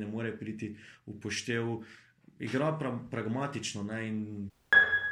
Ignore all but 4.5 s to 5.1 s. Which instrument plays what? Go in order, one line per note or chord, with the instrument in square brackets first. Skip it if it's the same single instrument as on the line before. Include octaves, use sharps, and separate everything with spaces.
[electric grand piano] G#6